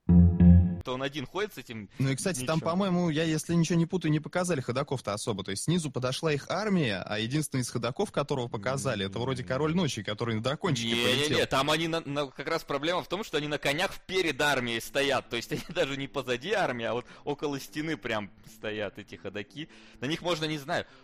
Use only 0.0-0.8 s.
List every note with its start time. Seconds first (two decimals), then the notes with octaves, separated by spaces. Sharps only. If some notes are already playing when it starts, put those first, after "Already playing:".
0.09 F2
0.40 F2